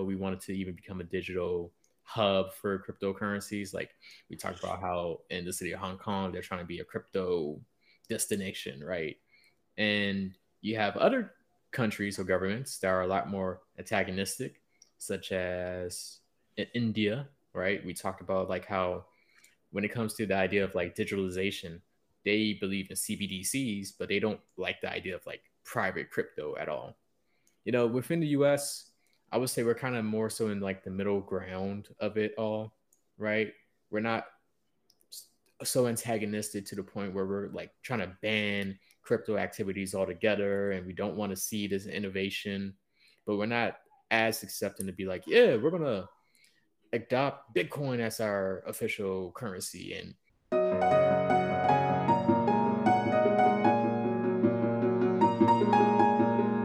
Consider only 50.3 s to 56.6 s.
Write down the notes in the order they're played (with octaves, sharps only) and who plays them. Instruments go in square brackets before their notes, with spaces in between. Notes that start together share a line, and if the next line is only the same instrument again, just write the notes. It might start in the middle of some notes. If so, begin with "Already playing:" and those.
[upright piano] F#3 D#5
F#2
F#5
C#3 D#5
F#2
F#3 F#5
F#2
F#5
C#3 G#5
F#2
A#2 A#5
A#2
G#3 G#5
G#3
A#2 F#5
A#2
D#5
G#3
F#5
G#3
A#2 G#5
A#2
F#3
F#3
A#2
A#2
F#3
F#3
A#2 A#5
A#2
A#5
G#3
G#5
G#3
A#2 G#5
A#2
G#3